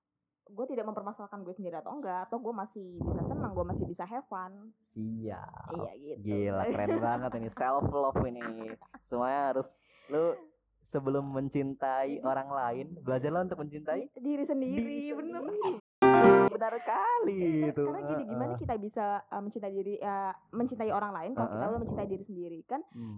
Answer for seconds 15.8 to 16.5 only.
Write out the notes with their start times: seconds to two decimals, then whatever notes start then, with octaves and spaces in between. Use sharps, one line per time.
16.02 C3 G4
16.13 F4
16.21 G3 A#3 G4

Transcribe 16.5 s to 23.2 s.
Benar kali Iya, itu. karena gini gimana kita bisa uh, mencintai diri uh, mencintai orang lain kalau kita Heeh. udah mencintai diri sendiri kan Hmm.